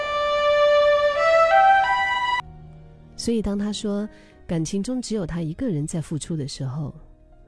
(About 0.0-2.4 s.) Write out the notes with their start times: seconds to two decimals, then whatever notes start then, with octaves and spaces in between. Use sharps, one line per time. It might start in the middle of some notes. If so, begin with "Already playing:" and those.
Already playing: D5
1.18 E5
1.51 G5
1.84 B5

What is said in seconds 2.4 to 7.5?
所以，当他说感情中只有他一个人在付出的时候，